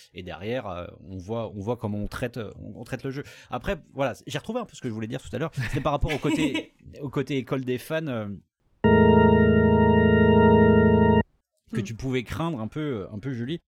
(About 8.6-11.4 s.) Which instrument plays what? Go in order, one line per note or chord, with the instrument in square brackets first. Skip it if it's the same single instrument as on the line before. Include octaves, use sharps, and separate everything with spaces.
[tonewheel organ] E2 A2 G#3 A3 A#4 A#5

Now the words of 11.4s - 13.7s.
que mm. tu pouvais craindre un peu un peu Julie.